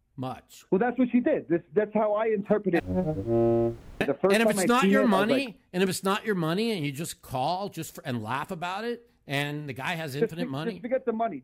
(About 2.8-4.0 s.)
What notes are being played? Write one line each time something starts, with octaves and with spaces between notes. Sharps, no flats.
F#2
F#3
D#3
G2
A#2